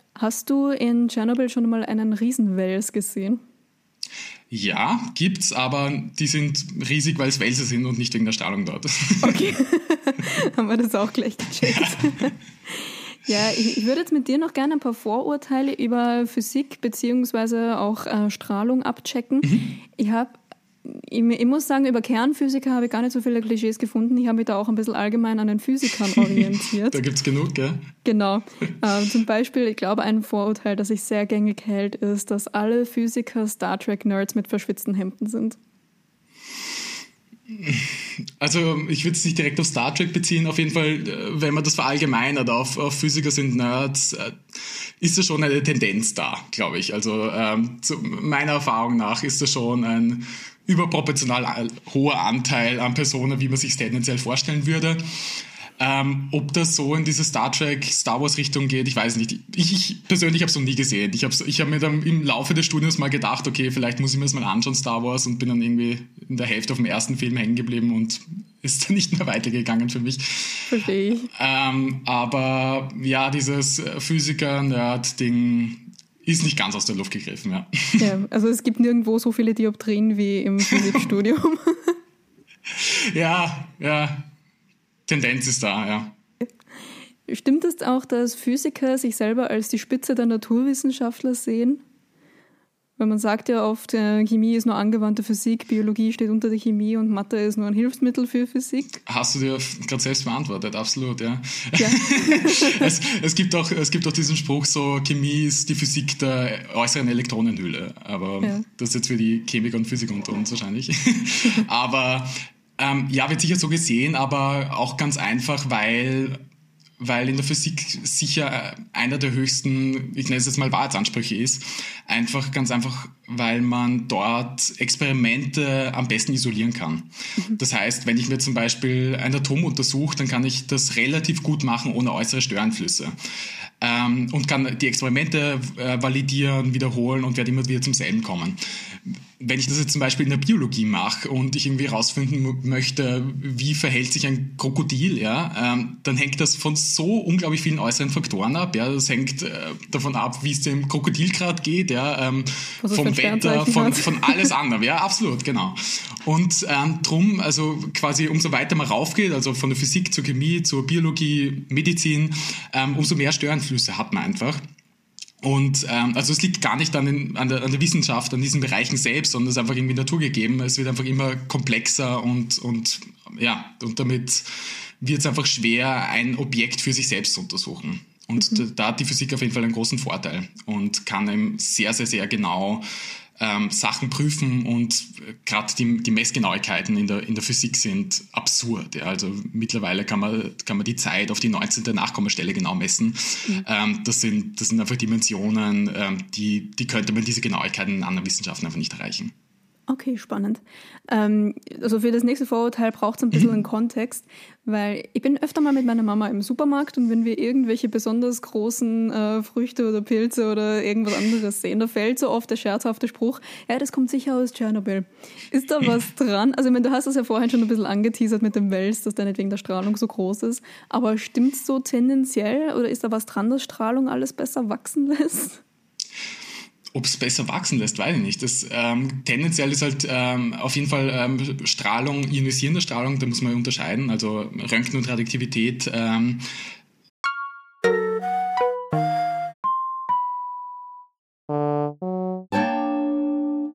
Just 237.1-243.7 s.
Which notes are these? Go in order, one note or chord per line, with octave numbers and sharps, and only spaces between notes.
C#6 F6
F#3 A4 A#4 A#6
F#5
B4 B5
D#3 F5
C6
B5
D3
F#3
A#3 D4 C#5 G5 A5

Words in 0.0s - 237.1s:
Hast du in Tschernobyl schon mal einen Riesenwels gesehen? Ja, gibt's, aber die sind riesig, weil es Wälse sind und nicht wegen der Strahlung dort. Okay, haben wir das auch gleich gecheckt. Ja. Ich, würde jetzt mit dir noch gerne ein paar Vorurteile über Physik beziehungsweise auch äh, Strahlung abchecken. Mhm. Ich habe ich, ich, muss sagen, über Kernphysiker habe ich gar nicht so viele Klischees gefunden. Ich habe mich da auch ein bisschen allgemein an den Physikern orientiert. da gibt es genug, gell? Genau. Ähm, zum Beispiel, ich glaube, ein Vorurteil, das sich sehr gängig hält, ist, dass alle Physiker Star Trek-Nerds mit verschwitzten Hemden sind. Also ich würde es nicht direkt auf Star Trek beziehen, auf jeden Fall, äh, wenn man das verallgemeinert auf, auf Physiker sind Nerds, äh, ist da schon eine Tendenz da, glaube ich. Also ähm, meiner Erfahrung nach ist da schon ein überproportional hoher Anteil an Personen, wie man sich tendenziell vorstellen würde. Ähm, ob das so in diese Star Trek, Star Wars Richtung geht, ich weiß nicht. Ich, ich persönlich habe es noch nie gesehen. Ich habe ich hab mir dann im Laufe des Studiums mal gedacht, okay, vielleicht muss ich mir das mal anschauen, Star Wars, und bin dann irgendwie in der Hälfte auf dem ersten Film hängen geblieben und ist dann nicht mehr weitergegangen für mich. Verstehe ich. Ähm, aber ja, dieses Physiker-Nerd-Ding ist nicht ganz aus der Luft gegriffen, ja. Ja, also es gibt nirgendwo so viele Dioptrien wie im Physikstudium. ja, ja. Tendenz ist da, ja. Stimmt es auch, dass Physiker sich selber als die Spitze der Naturwissenschaftler sehen? Weil man sagt ja oft, äh, Chemie ist nur angewandte Physik, Biologie steht unter der Chemie und Mathe ist nur ein Hilfsmittel für Physik. Hast du dir gerade selbst beantwortet, absolut, ja. ja. es, es, gibt auch, es gibt auch diesen Spruch, so Chemie ist die Physik der äußeren Elektronenhülle. Aber ja. das ist jetzt für die Chemiker und Physiker unter uns wahrscheinlich. aber ähm, ja, wird sicher so gesehen, aber auch ganz einfach, weil weil in der Physik sicher einer der höchsten, ich nenne es jetzt mal Wahrheitsansprüche ist. Einfach, ganz einfach, weil man dort Experimente am besten isolieren kann. Mhm. Das heißt, wenn ich mir zum Beispiel ein Atom untersuche, dann kann ich das relativ gut machen ohne äußere Störeinflüsse. Ähm, und kann die Experimente äh, validieren, wiederholen und werde immer wieder zum selben kommen wenn ich das jetzt zum Beispiel in der Biologie mache und ich irgendwie herausfinden möchte, wie verhält sich ein Krokodil, ja, ähm, dann hängt das von so unglaublich vielen äußeren Faktoren ab. Ja, das hängt äh, davon ab, wie es dem Krokodil gerade geht, ja, ähm, vom Wetter, von, von alles anderem. Ja, absolut, genau. Und ähm, drum, also quasi umso weiter man raufgeht, also von der Physik zur Chemie, zur Biologie, Medizin, ähm, umso mehr Störanflüsse hat man einfach. Und ähm, also es liegt gar nicht an, den, an, der, an der Wissenschaft, an diesen Bereichen selbst, sondern es ist einfach irgendwie naturgegeben. Es wird einfach immer komplexer und, und ja, und damit wird es einfach schwer, ein Objekt für sich selbst zu untersuchen. Und mhm. da, da hat die Physik auf jeden Fall einen großen Vorteil und kann eben sehr, sehr, sehr genau ähm, Sachen prüfen und äh, gerade die, die Messgenauigkeiten in der, in der Physik sind absurd. Ja. Also mittlerweile kann man, kann man die Zeit auf die 19. Nachkommastelle genau messen. Mhm. Ähm, das, sind, das sind einfach Dimensionen, ähm, die, die könnte man diese Genauigkeiten in anderen Wissenschaften einfach nicht erreichen. Okay, spannend. Ähm, also für das nächste Vorurteil braucht es ein bisschen mhm. einen Kontext, weil ich bin öfter mal mit meiner Mama im Supermarkt und wenn wir irgendwelche besonders großen äh, Früchte oder Pilze oder irgendwas anderes sehen, da fällt so oft der scherzhafte Spruch, ja, das kommt sicher aus Tschernobyl. Ist da was dran? Also ich meine, du hast das ja vorhin schon ein bisschen angeteasert mit dem Wels, dass der nicht wegen der Strahlung so groß ist, aber stimmt es so tendenziell oder ist da was dran, dass Strahlung alles besser wachsen lässt? Ob es besser wachsen lässt, weiß ich nicht. Das, ähm, tendenziell ist halt ähm, auf jeden Fall ähm, Strahlung, ionisierende Strahlung, da muss man unterscheiden. Also Röntgen und Radioaktivität ähm,